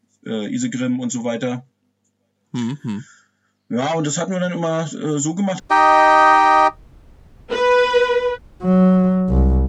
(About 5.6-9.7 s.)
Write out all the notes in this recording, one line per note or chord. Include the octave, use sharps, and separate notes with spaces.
D#4 G4 D#5 G5
B4
F#3
C2